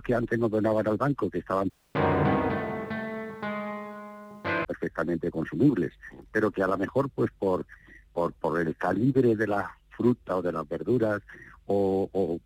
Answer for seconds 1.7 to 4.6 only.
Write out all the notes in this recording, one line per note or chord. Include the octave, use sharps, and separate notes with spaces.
C#2 F#2 D3 D#3 F3 G3
C2 D#3 B3
A3
A3
G#3
F3 D4 E4 B4 C5